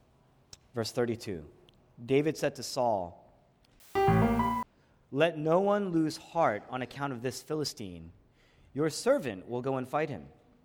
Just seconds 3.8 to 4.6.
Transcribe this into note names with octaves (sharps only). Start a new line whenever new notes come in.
G4
A1
A#3
B5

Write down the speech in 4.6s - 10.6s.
Let no one lose heart on account of this Philistine. Your servant will go and fight him.